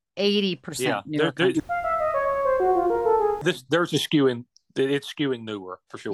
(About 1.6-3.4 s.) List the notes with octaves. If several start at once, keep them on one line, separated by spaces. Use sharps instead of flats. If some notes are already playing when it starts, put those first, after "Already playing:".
F5
E5
D#5
C#5
C#5
C5
F#4
F4
A#4
A4
G#4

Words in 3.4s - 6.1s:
this, there's a skewing. It's skewing newer for sure.